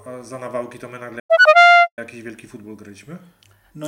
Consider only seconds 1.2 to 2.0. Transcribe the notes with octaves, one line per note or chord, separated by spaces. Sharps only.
E5
F#6
D#5
F5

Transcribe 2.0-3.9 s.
jakiś wielki futbol graliśmy? No